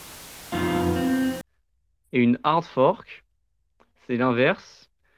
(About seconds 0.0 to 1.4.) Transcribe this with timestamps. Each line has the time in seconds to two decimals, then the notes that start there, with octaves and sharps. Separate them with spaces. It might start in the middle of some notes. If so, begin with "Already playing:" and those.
0.52 F2 B3 D#4 F4 F5
0.96 C4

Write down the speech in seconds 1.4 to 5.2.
Et une hard fork, c'est l'inverse.